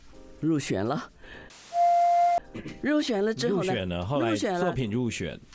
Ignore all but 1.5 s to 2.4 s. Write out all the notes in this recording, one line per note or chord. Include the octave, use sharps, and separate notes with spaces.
F5